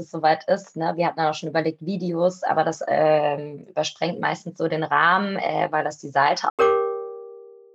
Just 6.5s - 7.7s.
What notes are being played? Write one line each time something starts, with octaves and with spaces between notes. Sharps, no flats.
G4 A#4 C#5 G5 D6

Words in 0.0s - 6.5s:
es soweit ist. Ne? Wir hatten auch schon überlegt Videos, aber das äh, übersprengt meistens so den Rahmen, äh, weil das die Seite